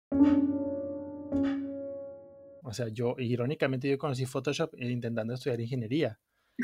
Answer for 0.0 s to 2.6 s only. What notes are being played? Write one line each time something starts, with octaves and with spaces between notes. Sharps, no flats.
C#4
D4
C#4
C#4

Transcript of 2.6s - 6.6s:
O sea, yo, irónicamente, yo conocí Photoshop intentando estudiar ingeniería.